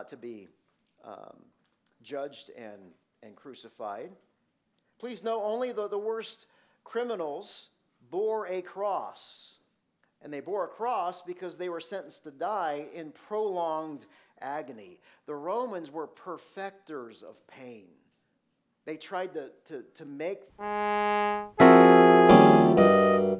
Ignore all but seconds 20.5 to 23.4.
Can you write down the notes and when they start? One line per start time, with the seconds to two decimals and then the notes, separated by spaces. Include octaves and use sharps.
20.60 G#3
21.60 F3 C4 E4 F#4 G#4 A#4 E5
22.29 D#2 G3 C#4
22.77 G2 D#5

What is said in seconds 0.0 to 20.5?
to be um, judged and, and crucified. Please know only the, the worst criminals bore a cross. And they bore a cross because they were sentenced to die in prolonged agony. The Romans were perfecters of pain. They tried to, to, to make